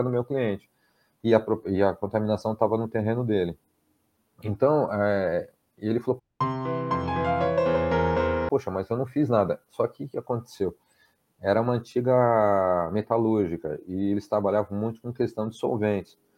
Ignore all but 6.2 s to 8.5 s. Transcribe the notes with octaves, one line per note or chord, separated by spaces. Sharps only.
C3 C6
E3
F2 C6
G#5
E3
F5
E3 C#5
C5
E2
C5
E2 A#4
E2 C5